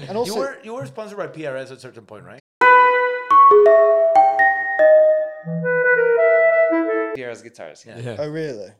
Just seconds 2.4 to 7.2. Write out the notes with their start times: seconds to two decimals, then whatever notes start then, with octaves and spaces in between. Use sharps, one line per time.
2.61 B4
3.31 C#6
3.51 G#4
3.66 E5
4.16 G5
4.39 A#6
4.79 D#5
5.45 E3
5.62 B4
5.84 B4
5.96 A#4
6.18 E5
6.51 E5
6.71 E4
6.86 A4